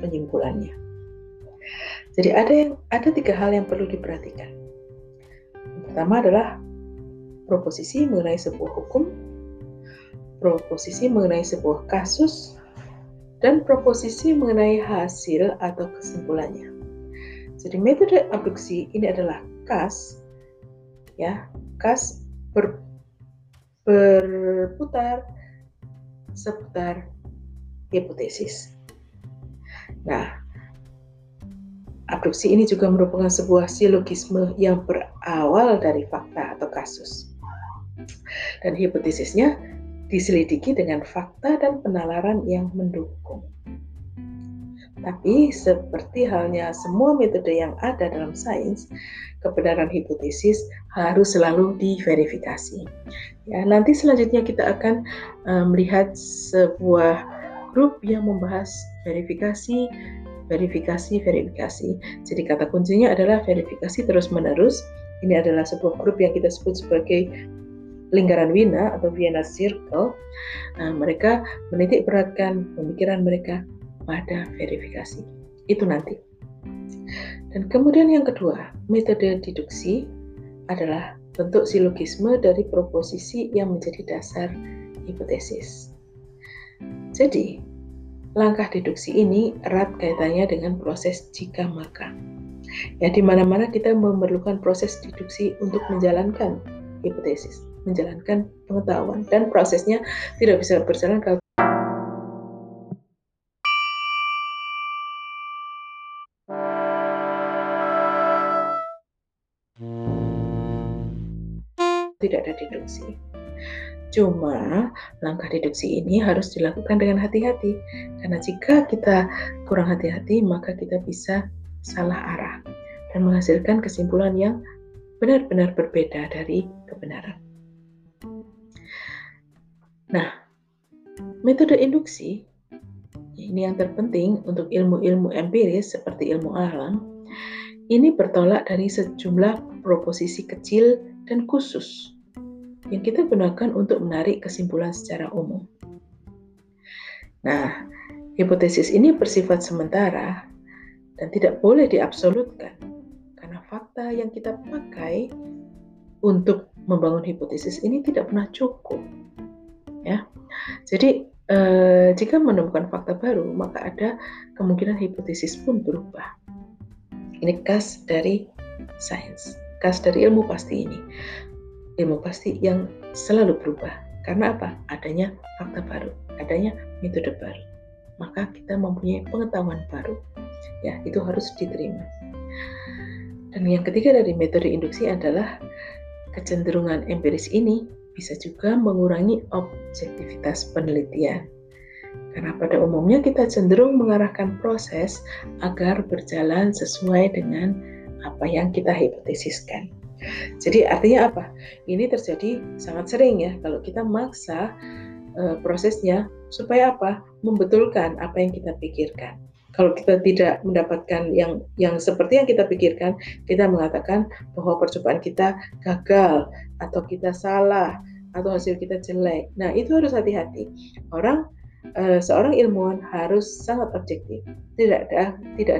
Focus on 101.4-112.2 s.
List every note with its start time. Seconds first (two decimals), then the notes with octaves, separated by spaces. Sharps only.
101.58 A#2 F#3 G3 A#3 E4
103.65 D6 D7 F#7
106.51 D3 G3 E4
107.80 E5
109.78 A#2
110.06 A1
111.79 F4